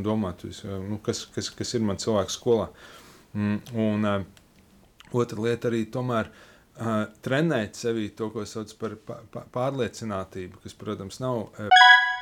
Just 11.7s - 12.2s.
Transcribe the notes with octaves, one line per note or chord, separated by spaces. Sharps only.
F#5 B5 G#6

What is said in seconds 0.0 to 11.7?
domāt, nu, kas, kas, kas ir man cilvēks skolā. Mm, un otra lieta arī tomēr. Uh, trenēt sevi to, ko sauc par pārliecinātību, kas, protams, nav uh,